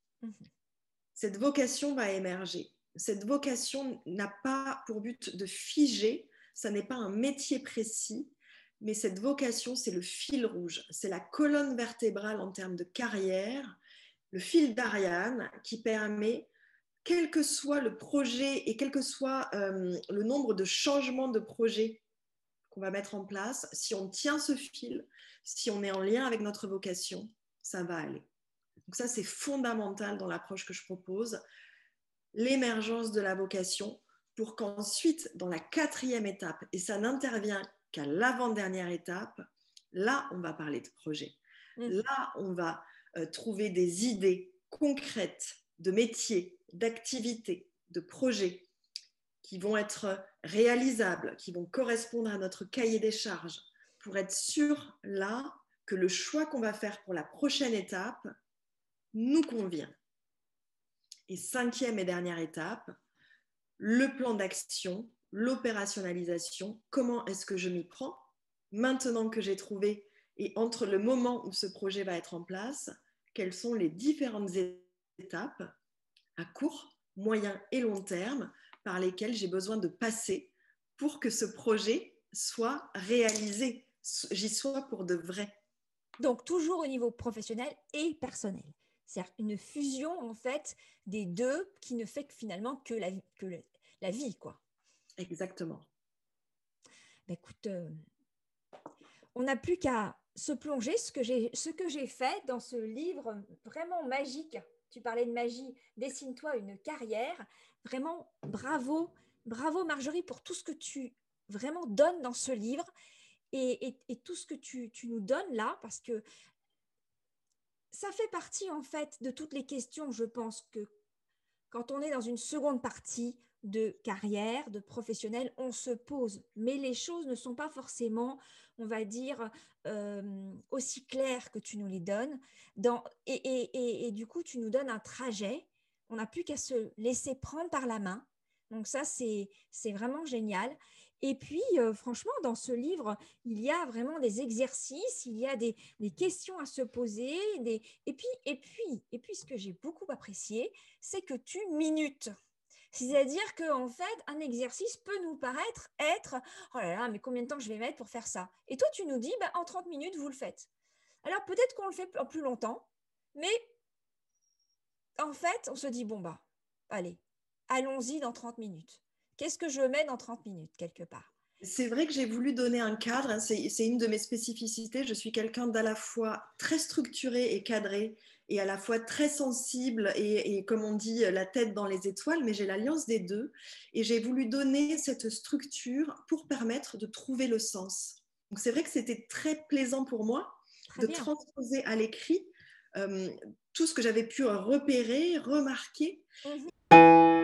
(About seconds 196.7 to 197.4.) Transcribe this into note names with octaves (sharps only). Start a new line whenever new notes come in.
E3 G#5